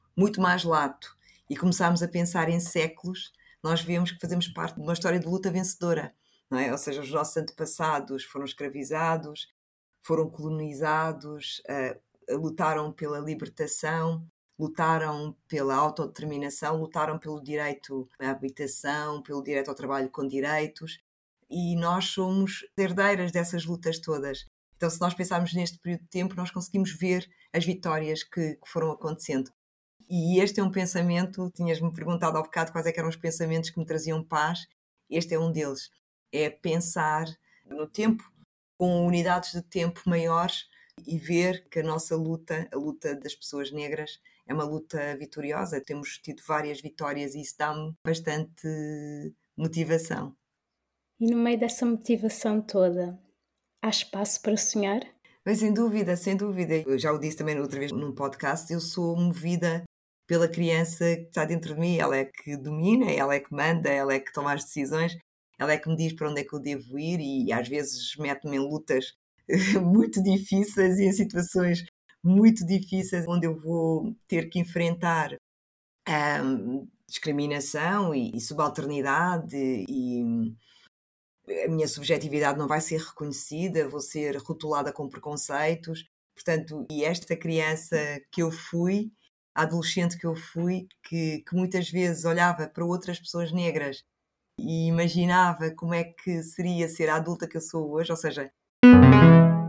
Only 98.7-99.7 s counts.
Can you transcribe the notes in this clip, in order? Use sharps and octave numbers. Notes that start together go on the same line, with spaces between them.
B3
F#2
C3
G#3
E3